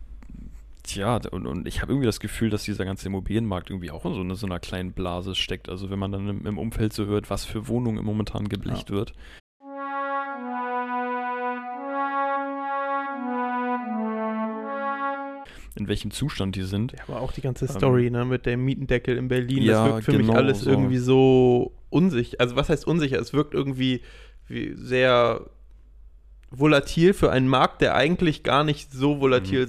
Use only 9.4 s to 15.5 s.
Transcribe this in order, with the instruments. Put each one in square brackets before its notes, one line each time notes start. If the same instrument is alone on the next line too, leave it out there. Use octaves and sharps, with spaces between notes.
[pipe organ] C#4
B3
C#4
C#4
B3
A3
C#4